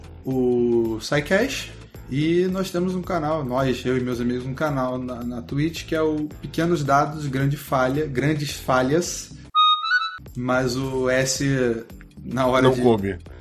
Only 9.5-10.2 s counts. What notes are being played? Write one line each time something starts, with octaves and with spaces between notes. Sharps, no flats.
D#6
E6
F#6
E6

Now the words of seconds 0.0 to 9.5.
o SciCash e nós temos um canal, nós, eu e meus amigos, um canal na, na Twitch que é o Pequenos Dados, Grande Falha, Grandes Falhas,